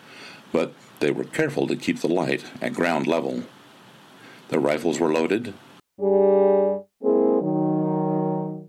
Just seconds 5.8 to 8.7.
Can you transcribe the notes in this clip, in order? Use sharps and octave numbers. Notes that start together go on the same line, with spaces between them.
G2 G3 G4 G#4 D5
G#3 A#3 C4 E4 G#4
D#3 F#3